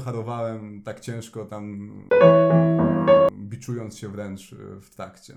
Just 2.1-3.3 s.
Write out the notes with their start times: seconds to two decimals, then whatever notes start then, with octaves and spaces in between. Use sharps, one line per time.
2.11 B4
2.21 E3 C#5
2.50 E3
2.79 G1
3.08 C#5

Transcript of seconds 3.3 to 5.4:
biczując się wręcz y, w trakcie.